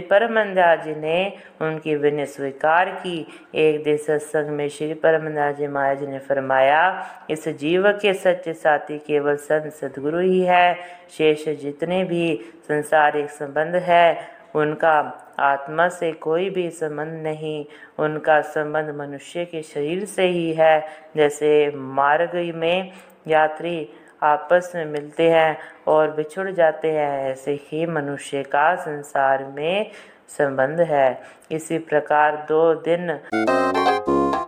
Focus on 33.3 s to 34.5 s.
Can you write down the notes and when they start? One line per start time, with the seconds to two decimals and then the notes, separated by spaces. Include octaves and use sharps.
33.32 A2 F5 F#5
33.47 F#2 C4 C5 D#5 E5
33.74 F#4 A4 G5 C6
33.86 G#4 C5 F#5
34.07 C#2 F4
34.33 E3 G4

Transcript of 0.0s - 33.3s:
परमंदास जी ने उनकी विनय स्वीकार की। एक दिन सत्संग में श्री परमंदास जी महाराज ने फरमाया, इस जीव के सच्चे साथी केवल संत सदगुरु ही है। शेष जितने भी संसारिक संबंध है, उनका आत्मा से कोई भी संबंध नहीं, उनका संबंध मनुष्य के शरीर से ही है। जैसे मार्ग में यात्री आपस में मिलते हैं और बिछुड़ जाते हैं, ऐसे ही मनुष्य का संसार में संबंध है। इसी प्रकार दो दिन